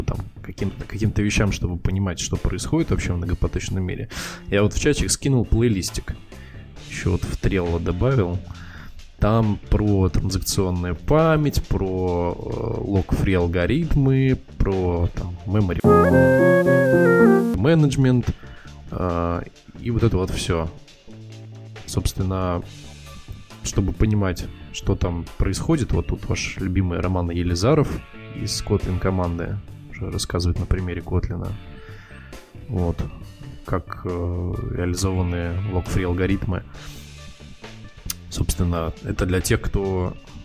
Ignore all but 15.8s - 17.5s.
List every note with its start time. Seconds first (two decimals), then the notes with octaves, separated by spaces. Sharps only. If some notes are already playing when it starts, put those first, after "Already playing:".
15.84 F2 G#4
16.04 C#5
16.11 C3 C5
16.39 F3 C#5
16.65 C3 C#5
16.86 C5
16.92 F3
17.06 A#4
17.19 A#3
17.26 G4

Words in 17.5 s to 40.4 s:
management э, и вот это вот все. Собственно, чтобы понимать, что там происходит, вот тут ваш любимый Роман Елизаров из Kotlin команды уже рассказывает на примере Kotlin. Вот, как э, реализованы лог-фри алгоритмы. Собственно, это для тех, кто